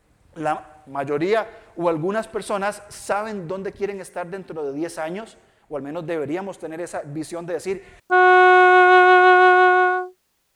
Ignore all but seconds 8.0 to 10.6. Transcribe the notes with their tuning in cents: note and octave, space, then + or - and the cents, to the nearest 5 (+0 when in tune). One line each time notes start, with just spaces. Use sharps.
F#4 -20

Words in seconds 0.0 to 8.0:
La mayoría o algunas personas saben dónde quieren estar dentro de 10 años, o al menos deberíamos tener esa visión de decir,